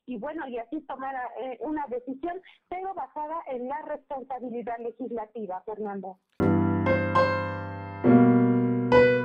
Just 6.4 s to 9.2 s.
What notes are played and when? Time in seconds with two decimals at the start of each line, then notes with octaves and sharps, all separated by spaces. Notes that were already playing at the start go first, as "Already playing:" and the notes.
Already playing: G2 E3 G3 B3 E4
6.86 C5 C6
7.15 C5 C6
8.04 B2 G3 A#3
8.92 B4 B5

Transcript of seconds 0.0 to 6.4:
y bueno y así tomar eh, una decisión pero basada en la responsabilidad legislativa Fernando